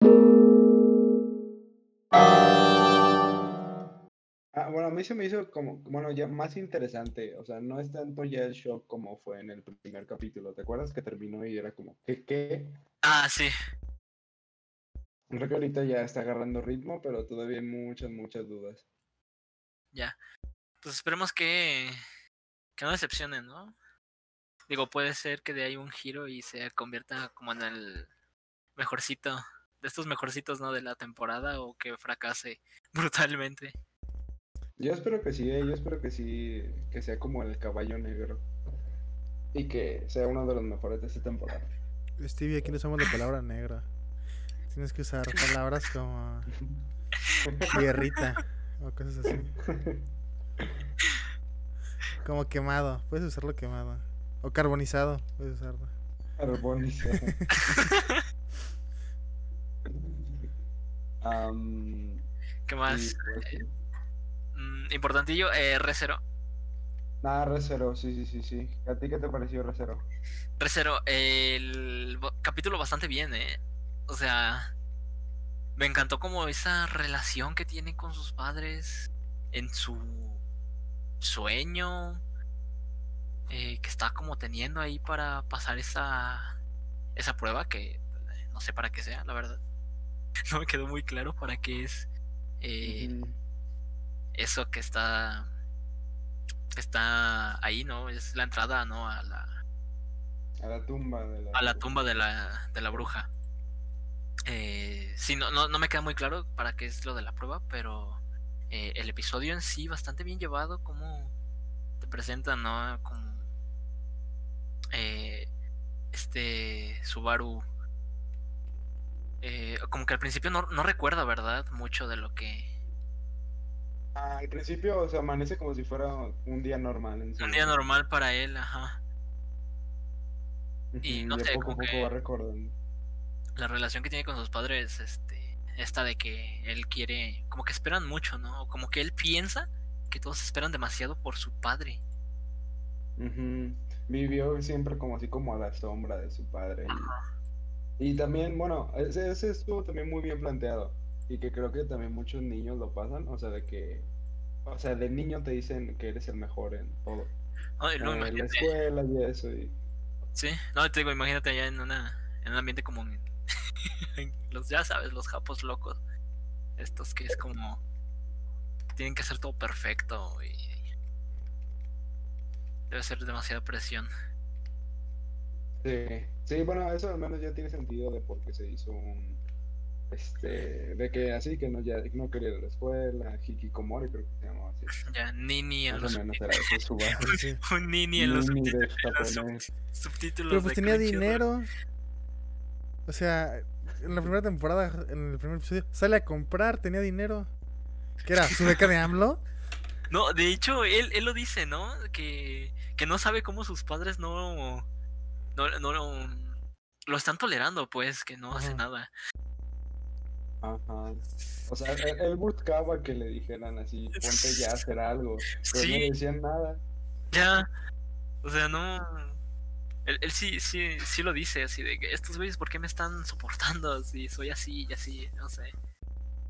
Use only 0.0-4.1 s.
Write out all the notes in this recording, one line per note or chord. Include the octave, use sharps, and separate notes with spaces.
A3 B3 G#4 A#4
G2 D#3 E3 F#3 D5 F5 G5 A5